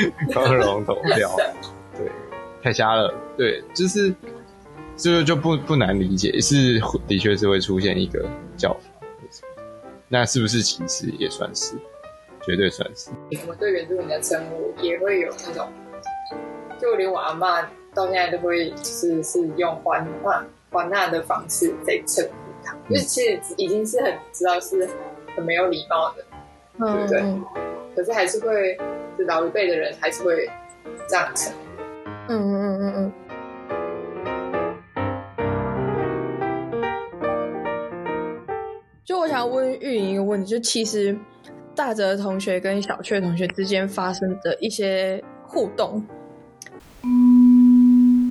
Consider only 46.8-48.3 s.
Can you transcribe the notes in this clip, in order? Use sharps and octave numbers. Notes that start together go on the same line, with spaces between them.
B3